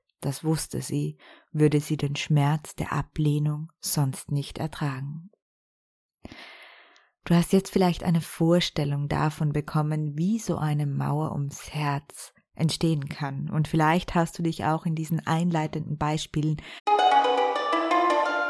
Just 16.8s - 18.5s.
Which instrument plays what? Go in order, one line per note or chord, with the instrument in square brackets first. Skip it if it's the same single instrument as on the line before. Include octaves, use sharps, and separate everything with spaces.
[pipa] G#4
F#5
C#4
B4
G4
D5
E4
F4
D4
F5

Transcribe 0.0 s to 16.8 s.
das wusste sie, würde sie den Schmerz der Ablehnung sonst nicht ertragen. Du hast jetzt vielleicht eine Vorstellung davon bekommen, wie so eine Mauer ums Herz entstehen kann. Und vielleicht hast du dich auch in diesen einleitenden Beispielen